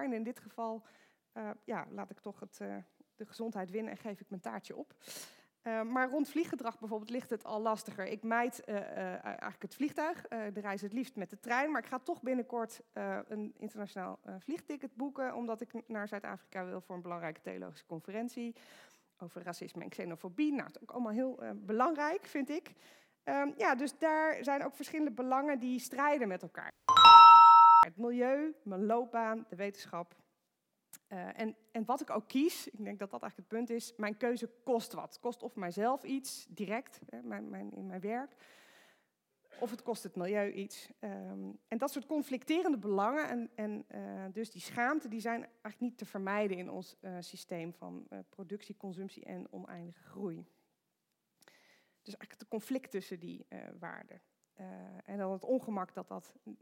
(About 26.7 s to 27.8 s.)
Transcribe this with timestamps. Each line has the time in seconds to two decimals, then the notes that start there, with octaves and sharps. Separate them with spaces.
26.89 C6
26.97 E6
27.05 A#5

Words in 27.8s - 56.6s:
Het milieu, mijn loopbaan, de wetenschap, uh, en, en, wat ik ook kies, ik denk dat dat eigenlijk het punt is, mijn keuze kost wat. Kost of mijzelf iets, direct, hè, mijn, mijn, in mijn werk, of het kost het milieu iets. Um, en dat soort conflicterende belangen en, en uh, dus die schaamte, die zijn eigenlijk niet te vermijden in ons uh, systeem van productie, consumptie en oneindige groei. Dus eigenlijk het conflict tussen die waarden. en dan het ongemak dat dat